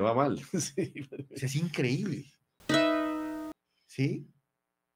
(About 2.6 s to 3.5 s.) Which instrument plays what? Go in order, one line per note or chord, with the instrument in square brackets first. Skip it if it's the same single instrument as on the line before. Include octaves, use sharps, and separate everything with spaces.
[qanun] D#4 B4 E5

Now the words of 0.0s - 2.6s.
va mal. es increíble.